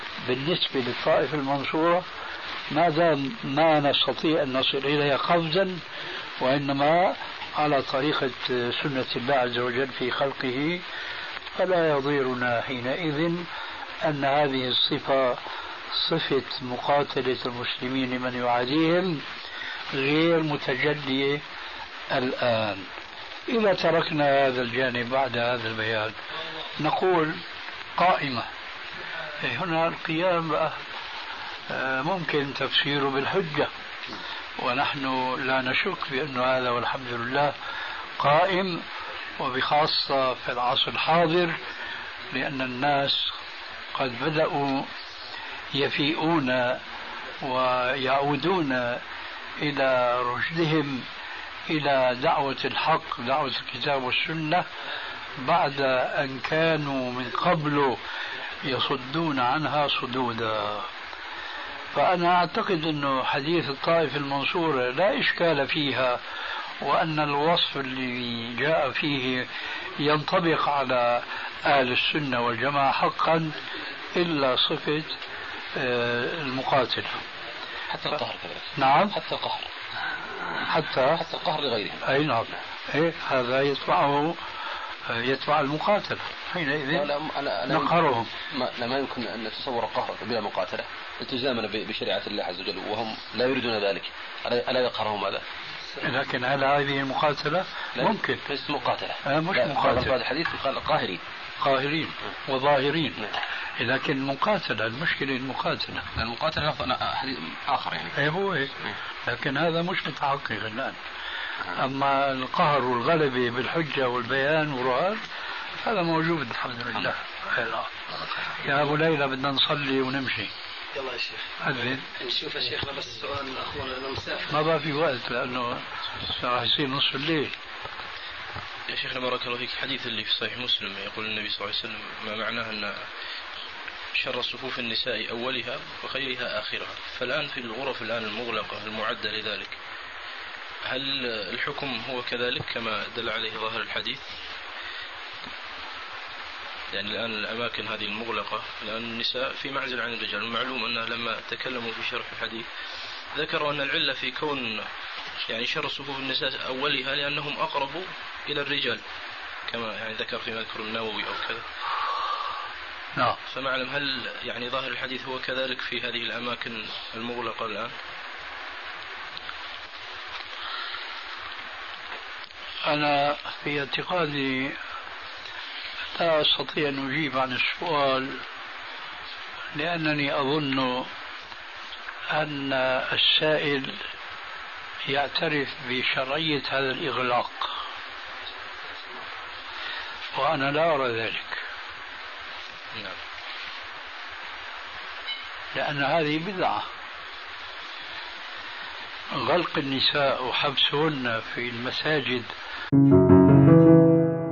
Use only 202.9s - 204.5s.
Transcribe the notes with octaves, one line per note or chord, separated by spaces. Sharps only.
C#3
F#2
F#2
C#3
E3
E3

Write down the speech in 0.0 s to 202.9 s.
بالنسبة للطائفة المنصورة ما دام ما نستطيع أن نصل إليها قفزا وإنما على طريقة سنة الله عز وجل في خلقه فلا يضيرنا حينئذ أن هذه الصفة صفة مقاتلة المسلمين لمن يعاديهم غير متجلية الآن. إذا تركنا هذا الجانب بعد هذا البيان نقول قائمة. إيه، هنا القيام بقى آه، ممكن تفسيره بالحجة. ونحن لا نشك بأن هذا والحمد لله قائم وبخاصة في العصر الحاضر لأن الناس قد بدأوا يفيئون ويعودون إلى رشدهم إلى دعوة الحق دعوة الكتاب والسنة. بعد أن كانوا من قبل يصدون عنها صدودا. فأنا أعتقد أنه حديث الطائفة المنصورة لا إشكال فيها وأن الوصف اللي جاء فيه ينطبق على أهل السنة والجماعة حقا إلا صفة آه، المقاتلة حتى القهر كذلك. نعم. حتى القهر. حتى؟ حتى القهر لغيرهم. أي نعم. إيه هذا يتبعه يتبع المقاتلة. حينئذ نقهرهم ما, لا ما يمكن أن نتصور القهر بلا مقاتلة. التزاما بشريعة الله عز وجل وهم لا يريدون ذلك. ألا يقهرهم هذا؟ لكن هل هذه المقاتلة؟ ممكن. ليست مقاتلة. آه مش مقاتلة. هذا الحديث قال قاهرين. قاهرين وظاهرين. نعم. لكن مقاتلة المشكلة المقاتلة المقاتلة حديث آخر يعني. أي هو هيك لكن هذا مش متحقق الآن. أما القهر والغلبة بالحجة والبيان والرؤى هذا موجود الحمد لله. يا أبو ليلى بدنا نصلي ونمشي. يلا يا شيخ. أذن. نشوف يا شيخنا بس سؤال أخونا أنا مسافر ما بقى في وقت لأنه راح يصير نصف الليل. يا شيخنا بارك الله فيك. الحديث اللي في صحيح مسلم يقول النبي صلى الله عليه وسلم ما معناه أن شر صفوف النساء أولها وخيرها آخرها؟ فالآن في الغرف الآن المغلقة المعدة لذلك. هل الحكم هو كذلك كما دل عليه ظاهر الحديث؟ يعني الآن الأماكن هذه المغلقة الآن النساء في معزل عن الرجال المعلوم أنه لما تكلموا في شرح الحديث ذكروا أن العلة في كون يعني شر صفوف النساء أولها لأنهم أقرب إلى الرجال كما يعني ذكر في مذكر النووي أو كذا. نعم. فمعلم هل يعني ظاهر الحديث هو كذلك في هذه الأماكن المغلقة الآن؟ أنا في اعتقادي لا أستطيع أن أجيب عن السؤال لأنني أظن أن السائل يعترف بشرعية هذا الإغلاق وأنا لا أرى ذلك. نعم. لأن هذه بدعة. غلق النساء وحبسهن في المساجد